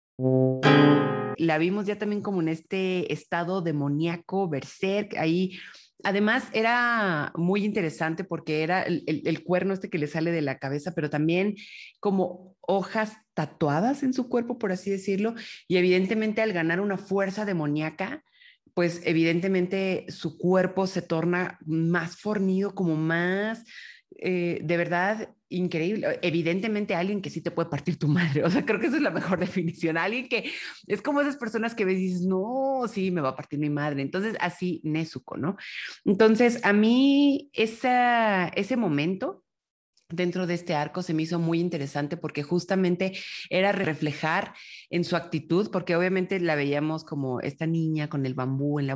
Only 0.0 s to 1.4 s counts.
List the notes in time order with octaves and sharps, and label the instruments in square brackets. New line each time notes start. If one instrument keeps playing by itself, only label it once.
[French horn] C3
[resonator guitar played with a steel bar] B2 G#3 C4 [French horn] D3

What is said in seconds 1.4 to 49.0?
La vimos ya también como en este estado demoníaco, berserk, ahí. Además, era muy interesante porque era el, el, cuerno este que le sale de la cabeza, pero también como hojas tatuadas en su cuerpo, por así decirlo, y evidentemente al ganar una fuerza demoníaca, pues evidentemente su cuerpo se torna más fornido, como más, eh, de verdad, increíble. Evidentemente alguien que sí te puede partir tu madre. O sea, creo que esa es la mejor definición. Alguien que es como esas personas que ves y dices, no, sí, me va a partir mi madre. Entonces, así Nezuko, ¿no? Entonces, a mí esa, ese momento dentro de este arco se me hizo muy interesante porque justamente era reflejar en su actitud, porque obviamente la veíamos como esta niña con el bambú en la